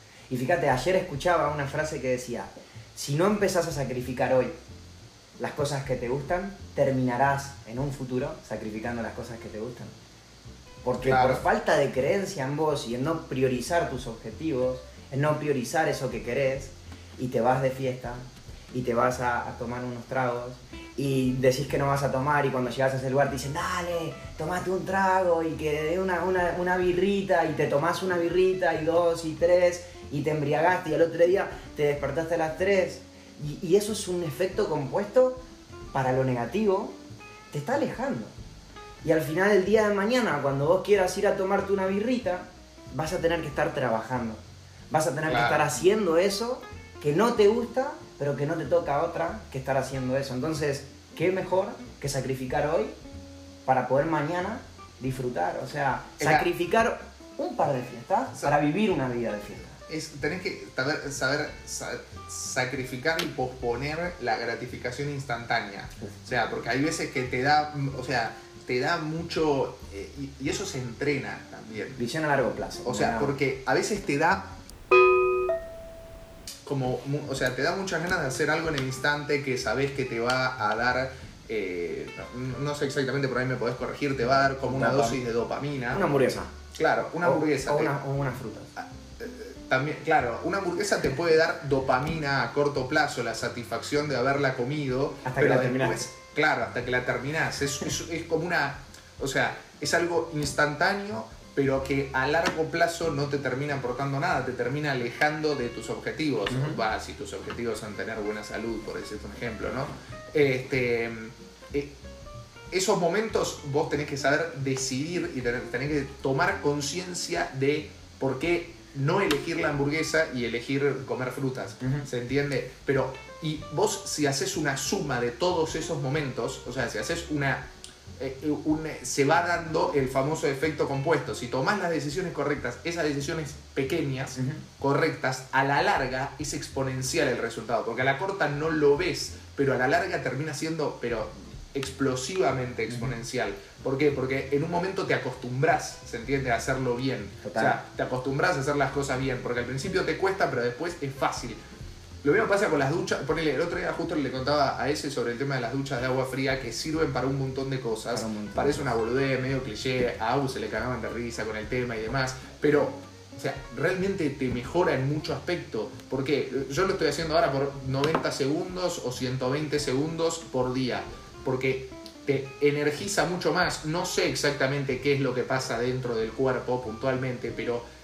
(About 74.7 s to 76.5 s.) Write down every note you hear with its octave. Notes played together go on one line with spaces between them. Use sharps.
F#4 B4 D#6 D#7
E5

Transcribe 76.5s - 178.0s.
como, o sea, te da muchas ganas de hacer algo en el instante que sabes que te va a dar, eh, no, no sé exactamente, por ahí me podés corregir, te va a dar como una Dopam- dosis de dopamina. Una hamburguesa. Claro, una O- hamburguesa. O, te- una- o unas frutas. también, claro, una hamburguesa te puede dar dopamina a corto plazo, la satisfacción de haberla comido. Hasta que pero la terminás. después- Claro, hasta que la terminás. Es, es- es como una. O sea, es algo instantáneo, pero que a largo plazo no te termina aportando nada, te termina alejando de tus objetivos. Ujú. Va, si tus objetivos son tener buena salud, por decirte un ejemplo, ¿no? Este. eh, esos momentos vos tenés que saber decidir y tenés que tomar conciencia de por qué no elegir la hamburguesa y elegir comer frutas. Ujú. ¿Se entiende? Pero, y vos si haces una suma de todos esos momentos, o sea, si haces una... eh, un- se va dando el famoso efecto compuesto. Si tomás las decisiones correctas, esas decisiones pequeñas, correctas, a la larga es exponencial el resultado, porque a la corta no lo ves, pero a la larga termina siendo, pero explosivamente exponencial. ¿Por qué? Porque en un momento te acostumbras, ¿se entiende?, a hacerlo bien. Total. O sea, te acostumbras a hacer las cosas bien, porque al principio te cuesta, pero después es fácil. Lo mismo pasa con las duchas, ponele, el otro día justo le contaba a ese sobre el tema de las duchas de agua fría que sirven para un montón de cosas. Para un montón. Parece una boludez, medio cliché, a Abu se le cagaban de risa con el tema y demás, pero o sea, realmente te mejora en mucho aspecto. Porque yo lo estoy haciendo ahora por 90 segundos o 120 segundos por día. Porque te energiza mucho más. No sé exactamente qué es lo que pasa dentro del cuerpo puntualmente, pero